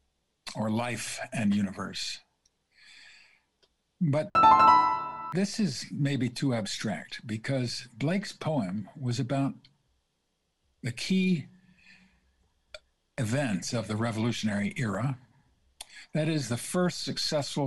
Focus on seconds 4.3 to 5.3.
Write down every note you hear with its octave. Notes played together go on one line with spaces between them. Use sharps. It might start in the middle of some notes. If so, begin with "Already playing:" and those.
E6
A5
C6
E6
B5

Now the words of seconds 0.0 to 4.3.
or life and universe. But